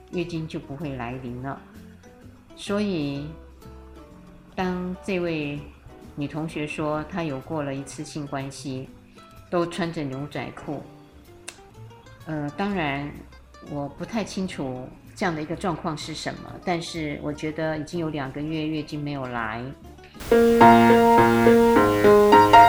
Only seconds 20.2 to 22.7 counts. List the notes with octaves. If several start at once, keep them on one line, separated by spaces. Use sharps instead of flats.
A#3
A#2 F5 A#5
A#3
A#2
A#3
G#2
G#3
G#2 A#5
F5 A#5